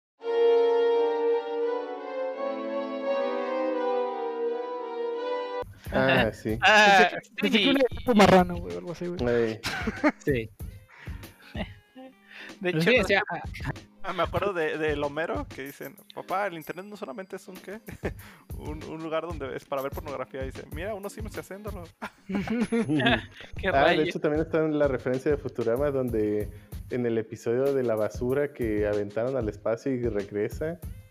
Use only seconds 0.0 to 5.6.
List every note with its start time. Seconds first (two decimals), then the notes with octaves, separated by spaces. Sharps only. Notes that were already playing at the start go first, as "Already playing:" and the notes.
0.23 C#4 F4 A4 A#4
0.93 D4 G4
1.29 A#4
1.64 C#4 F#4 A4 B4
1.99 C5
2.34 A3 C4 E4 C#5
2.69 C#5
3.04 B3 D#4 G4 C#5
3.40 C5
3.75 B3 D#4 G4 B4
4.11 A#4
4.45 B3 E4 G4 B4
4.81 A#4
5.16 D4 G4 B4